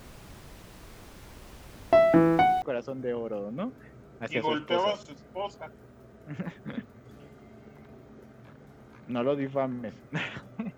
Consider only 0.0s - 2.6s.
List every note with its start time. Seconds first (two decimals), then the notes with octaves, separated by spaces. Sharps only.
1.93 E5
2.14 E3
2.39 F#5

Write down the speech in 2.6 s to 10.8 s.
corazón de oro, ¿no? Y Hacia su golpeaba a su esposa. No lo difames.